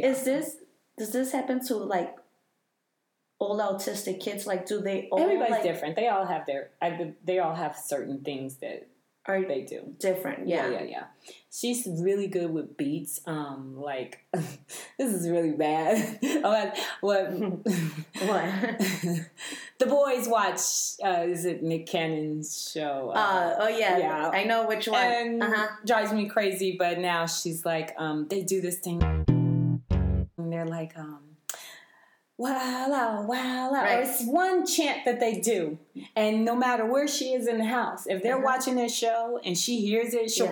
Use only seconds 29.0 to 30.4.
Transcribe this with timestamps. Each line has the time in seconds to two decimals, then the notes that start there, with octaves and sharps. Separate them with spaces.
29.01 D#2
29.28 B2 E3 D4
29.91 C#2 F#2